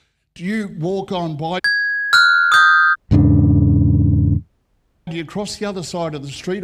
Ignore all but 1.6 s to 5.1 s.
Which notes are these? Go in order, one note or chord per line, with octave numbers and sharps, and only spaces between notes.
G#6
F6 F#6
D#6 G6
E2 G#2 C#3 D4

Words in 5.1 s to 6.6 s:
Do you cross the other side of the street?